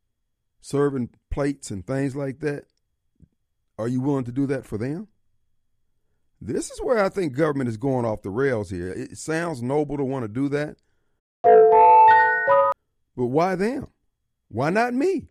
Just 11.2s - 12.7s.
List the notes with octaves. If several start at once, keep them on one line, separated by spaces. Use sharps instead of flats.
A4 B4 F5
A5
F#6 A#6
C#5 B5 D#6